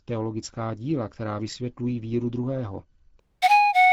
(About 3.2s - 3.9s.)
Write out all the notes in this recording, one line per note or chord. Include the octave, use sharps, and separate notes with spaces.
F#5
G#5
F#5